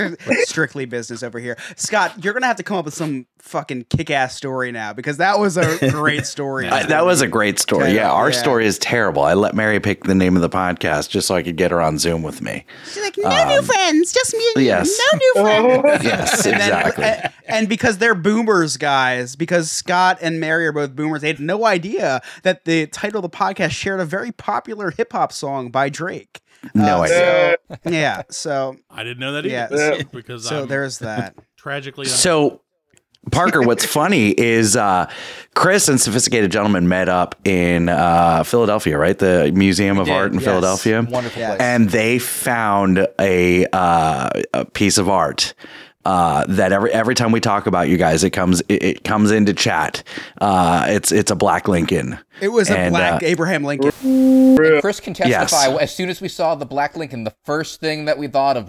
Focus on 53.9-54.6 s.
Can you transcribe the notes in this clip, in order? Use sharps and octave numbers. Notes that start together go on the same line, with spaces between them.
C4